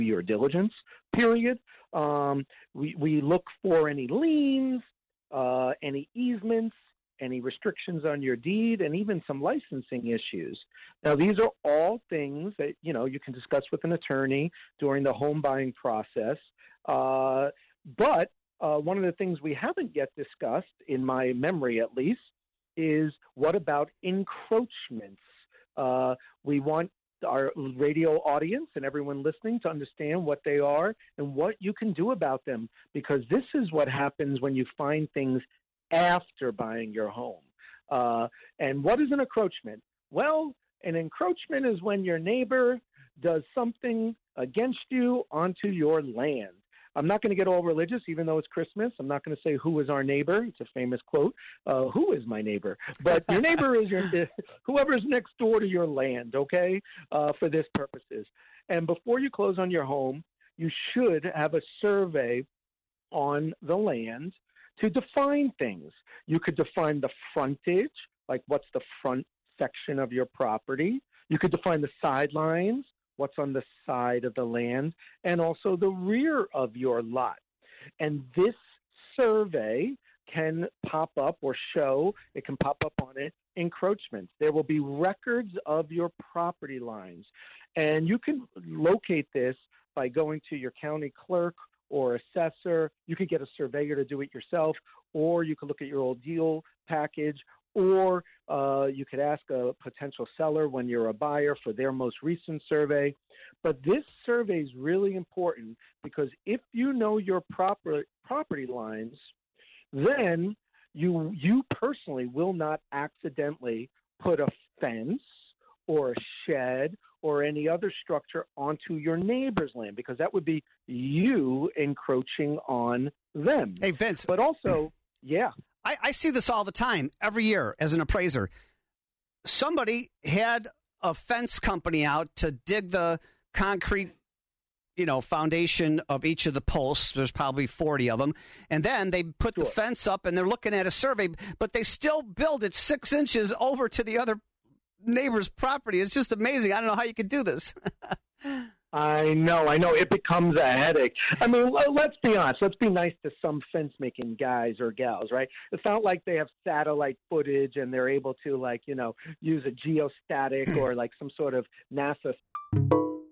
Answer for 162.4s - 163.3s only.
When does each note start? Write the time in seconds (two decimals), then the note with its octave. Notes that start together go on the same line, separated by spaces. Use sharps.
162.55 D6
162.73 G#2 C#3
162.91 D#4 F4 A4 B4 B5 C#6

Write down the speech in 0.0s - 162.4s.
your diligence, period. Um, we, we look for any liens, uh, any easements, any restrictions on your deed, and even some licensing issues. Now, these are all things that you know you can discuss with an attorney during the home buying process. Uh, but uh, one of the things we haven't yet discussed, in my memory at least, is what about encroachments? Uh, we want our radio audience and everyone listening to understand what they are and what you can do about them because this is what happens when you find things after buying your home. Uh, and what is an encroachment? Well, an encroachment is when your neighbor does something against you onto your land. I'm not going to get all religious, even though it's Christmas. I'm not going to say who is our neighbor. It's a famous quote. Uh, who is my neighbor? But your neighbor is your whoever's next door to your land. Okay, uh, for this purposes. And before you close on your home, you should have a survey on the land to define things. You could define the frontage, like what's the front section of your property. You could define the sidelines, what's on the side of the land, and also the rear of your lot. And this survey can pop up or show, it can pop up on it, encroachments. There will be records of your property lines. And you can locate this by going to your county clerk or assessor. You could get a surveyor to do it yourself, or you could look at your old deal package, or uh, you could ask a potential seller when you're a buyer for their most recent survey. But this survey is really important because if you know your proper property lines, then you you personally will not accidentally put a fence or a shed or any other structure onto your neighbor's land because that would be you encroaching on them. Hey, Vince. But also, yeah. I, I see this all the time, every year as an appraiser. Somebody had a fence company out to dig the concrete you know foundation of each of the posts there's probably 40 of them and then they put sure. the fence up and they're looking at a survey but they still build it six inches over to the other neighbor's property. It's just amazing. I don't know how you could do this. I know, I know. It becomes a headache. I mean, let's be honest. Let's be nice to some fence making guys or gals, right? It's not like they have satellite footage and they're able to, like, you know, use a geostatic or like some sort of NASA